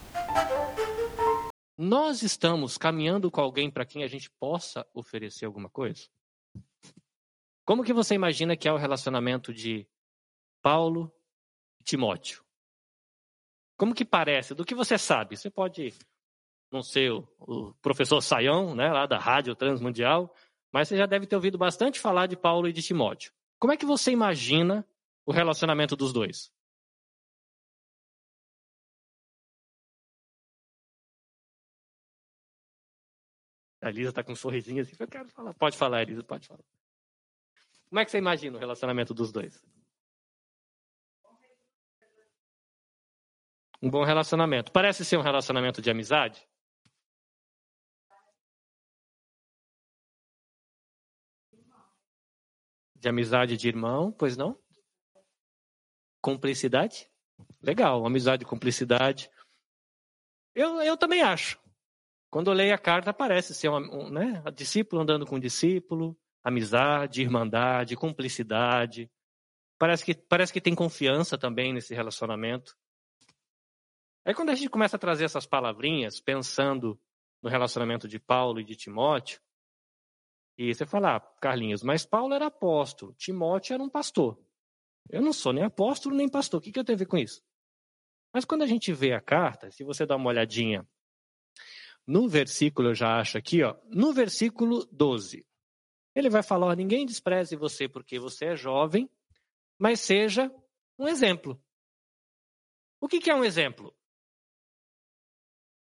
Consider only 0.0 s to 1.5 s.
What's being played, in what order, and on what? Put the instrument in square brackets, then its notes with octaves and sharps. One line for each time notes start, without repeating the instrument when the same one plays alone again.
[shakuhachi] F5
[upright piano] A5
[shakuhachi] E5 [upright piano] G5
[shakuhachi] C5
[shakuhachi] D5 [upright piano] A5
[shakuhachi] A4
A#4
[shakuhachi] A4 [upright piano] A#5
[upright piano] C6